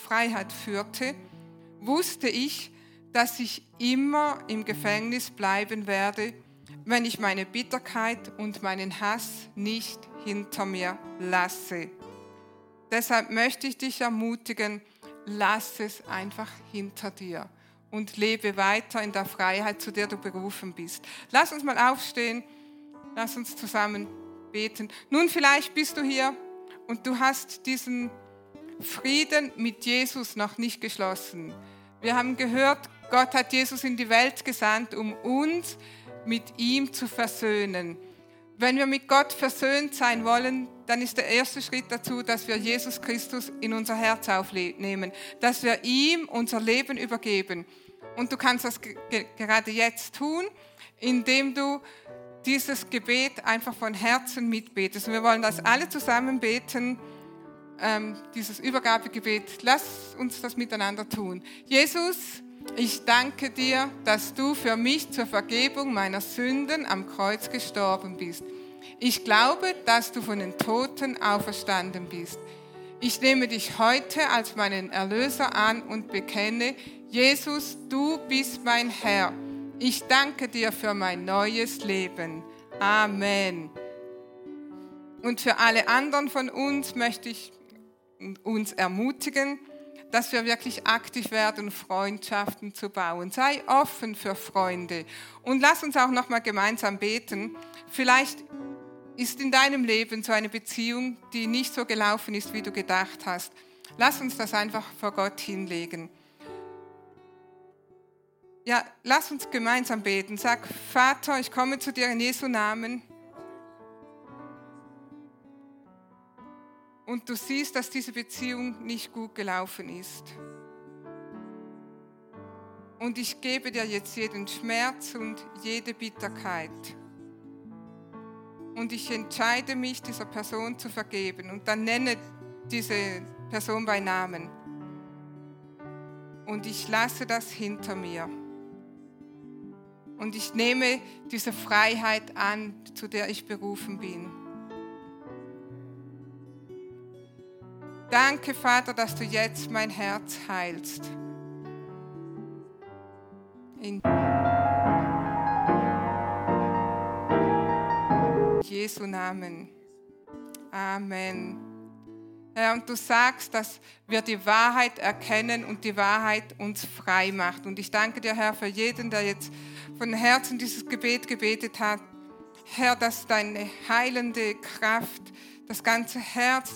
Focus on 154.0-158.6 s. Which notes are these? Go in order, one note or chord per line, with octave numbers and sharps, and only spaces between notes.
G1 F2 C#3 F3 E5
F5
F5
G#5
C#2 C#3 E3 G#3 E4
G#5
A#5
G#5
G5
G1 G2 F3 A#3 F4 G#5
G#5
A#5
G#5
G2 F3 A#3 F4 A#5
G#5
A#5
G#2 E3 A#3 E4 G4 A#5
G#5
A#5
A#5
F1 F2 C#3 E3 G#3 G#5
A#4
G#4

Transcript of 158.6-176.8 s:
Jesu Namen. Amen. Herr, und du sagst, dass wir die Wahrheit erkennen und die Wahrheit uns frei macht. Und ich danke dir, Herr, für jeden, der jetzt von Herzen dieses Gebet gebetet hat. Herr, dass deine heilende Kraft das ganze Herz,